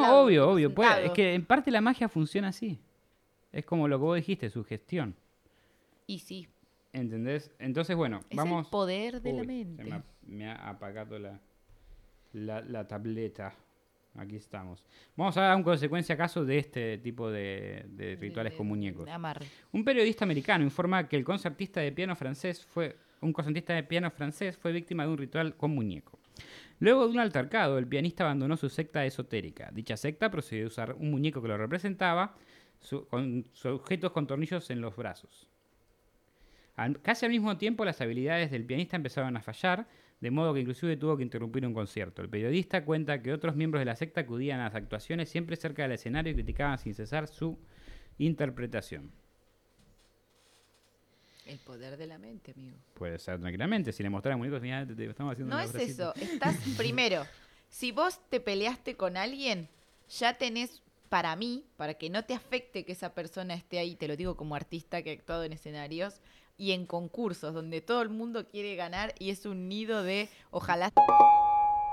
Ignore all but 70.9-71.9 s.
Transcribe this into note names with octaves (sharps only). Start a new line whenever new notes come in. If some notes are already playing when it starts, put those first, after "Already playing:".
G#5
D6
D6